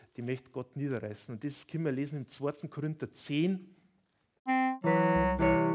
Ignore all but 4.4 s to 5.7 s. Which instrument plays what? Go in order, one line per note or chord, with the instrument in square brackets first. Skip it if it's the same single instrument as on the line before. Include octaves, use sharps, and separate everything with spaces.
[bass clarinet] C4
[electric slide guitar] E3 B4 [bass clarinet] F#3
[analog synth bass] C2
[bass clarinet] C3 [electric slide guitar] E3 G3 C#5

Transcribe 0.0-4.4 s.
die möchte Gott niederreißen. Und das können wir lesen im 2. Korinther 10,